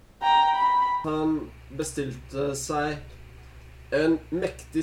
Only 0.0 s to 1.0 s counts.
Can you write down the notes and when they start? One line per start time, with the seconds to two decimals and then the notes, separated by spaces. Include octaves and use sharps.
0.23 G5 A#5
0.56 B5